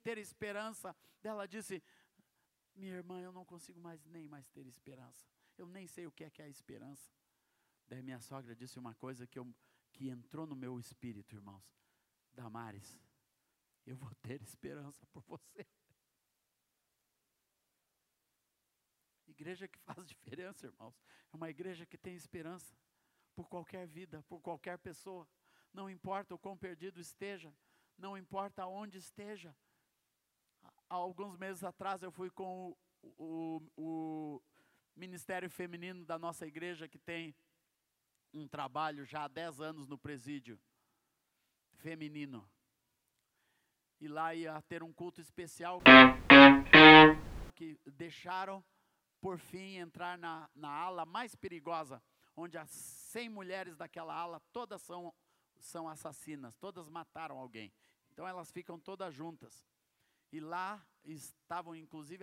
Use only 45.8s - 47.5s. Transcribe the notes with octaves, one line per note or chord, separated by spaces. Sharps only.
C3
C#3
D#3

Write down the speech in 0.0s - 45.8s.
ter esperança. Ela disse: Minha irmã, eu não consigo mais nem mais ter esperança. Eu nem sei o que é que é a esperança. Daí minha sogra disse uma coisa que eu que entrou no meu espírito, irmãos. Damares, eu vou ter esperança por você. Igreja que faz diferença, irmãos. É uma igreja que tem esperança por qualquer vida, por qualquer pessoa. Não importa o quão perdido esteja, não importa onde esteja. Há alguns meses atrás eu fui com o, o, o ministério feminino da nossa igreja que tem um trabalho já há 10 anos no presídio feminino. E lá ia ter um culto especial